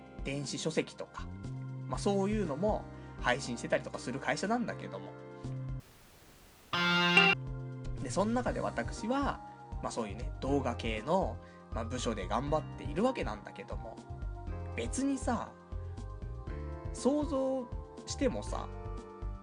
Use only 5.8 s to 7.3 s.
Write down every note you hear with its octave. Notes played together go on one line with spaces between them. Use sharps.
F3
G4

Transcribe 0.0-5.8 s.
電子書籍とか、まあ、そういうのも配信してたりとかする会社なんだけども。